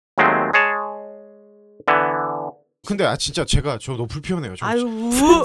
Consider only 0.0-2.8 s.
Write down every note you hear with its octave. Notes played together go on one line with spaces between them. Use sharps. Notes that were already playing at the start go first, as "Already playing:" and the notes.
D#2 D#3 F#3 G#3 A3 C4
G#3 G#4 C#5 A5
D3 E3 B3